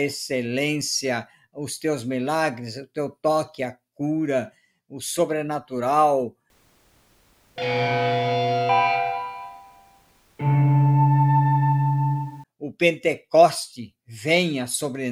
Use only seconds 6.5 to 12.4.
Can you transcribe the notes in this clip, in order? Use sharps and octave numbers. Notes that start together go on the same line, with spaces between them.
B2 B4 F5 G#5
G5 B5
C#3 D4 A4 A5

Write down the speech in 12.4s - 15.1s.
o Pentecoste venha sobre